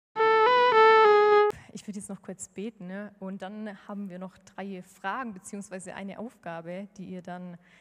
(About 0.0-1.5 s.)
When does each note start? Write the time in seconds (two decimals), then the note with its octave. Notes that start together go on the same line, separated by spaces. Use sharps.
0.18 A4
0.47 B4
0.75 A4
1.05 G#4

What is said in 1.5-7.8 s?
ich würde jetzt noch kurz beten ne? und dann haben wir noch drei Fragen beziehungsweise eine Aufgabe, die ihr dann